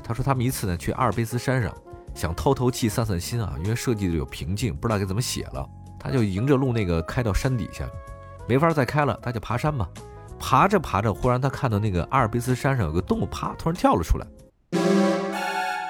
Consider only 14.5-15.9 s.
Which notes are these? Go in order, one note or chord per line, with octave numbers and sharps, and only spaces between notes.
F3 G3 E4 G4 C#5
F#5 G#5 A5 F6